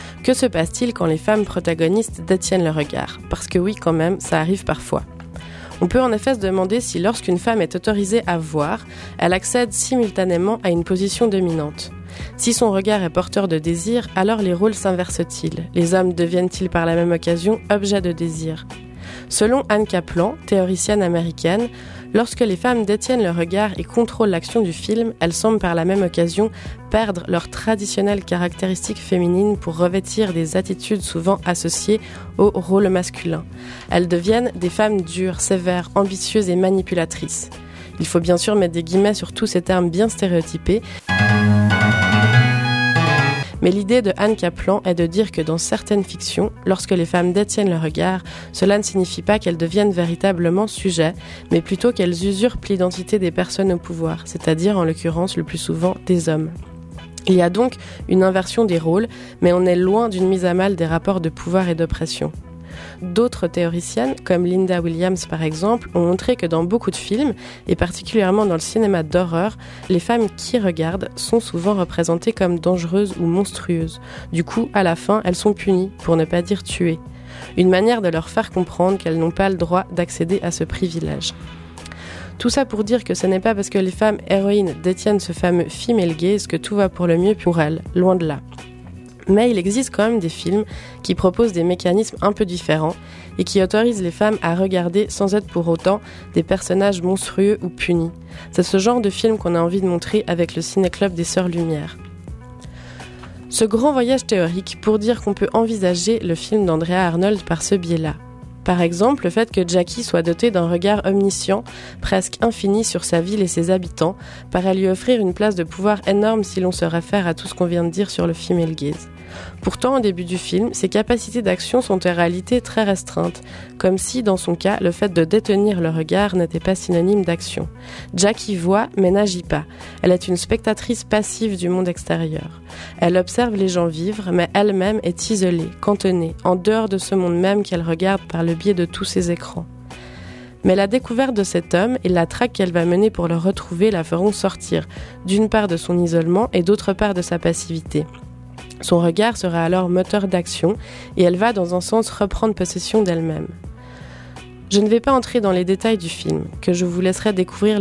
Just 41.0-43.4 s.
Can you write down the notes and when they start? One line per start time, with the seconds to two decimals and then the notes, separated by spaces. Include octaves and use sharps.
41.08 F#2 G#5
41.19 G#2
41.29 G#2
41.70 F#2 F#5
41.81 G#2
41.91 F#2
42.02 F#2
42.12 G#2
42.22 A2
42.33 B2 G#5
42.64 G#5
42.95 E3 G#5
43.06 D3
43.18 C#3